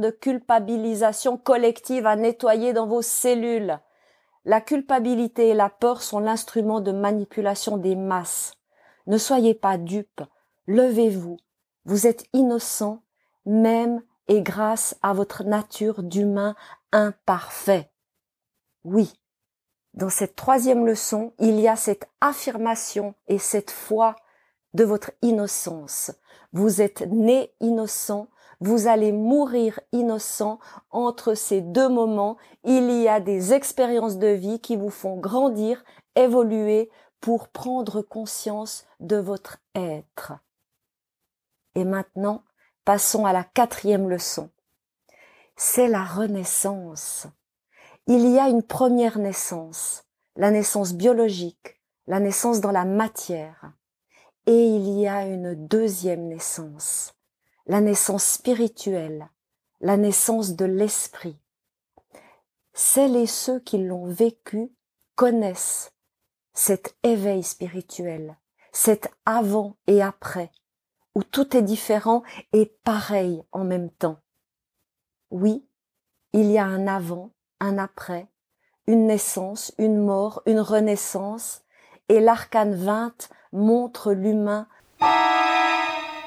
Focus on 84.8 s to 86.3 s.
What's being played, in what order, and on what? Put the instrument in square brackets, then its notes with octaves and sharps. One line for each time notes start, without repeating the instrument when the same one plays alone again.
[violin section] D#4 E5 D#6 [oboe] E4 [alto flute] F#5 [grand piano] A5 A#5 D6